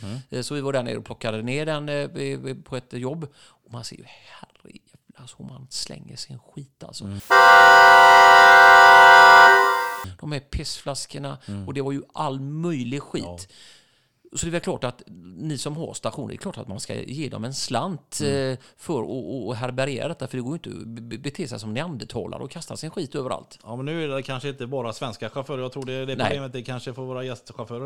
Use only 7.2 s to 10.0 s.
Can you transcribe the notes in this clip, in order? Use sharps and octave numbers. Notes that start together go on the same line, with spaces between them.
G4 B4 C5 F5 A#5 B5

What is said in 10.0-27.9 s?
De här pissflaskorna och det var ju all möjlig skit. Så det är väl klart att ni som har stationer, det är klart att man ska ge dem en slant Mm. eh, för att härbärgera detta, för det går ju inte att be- bete sig som neandertalare och kasta sin skit överallt. Ja, men nu är det kanske inte bara svenska chaufförer. Jag tror det, det Nej. problemet är kanske för våra gästchaufförer.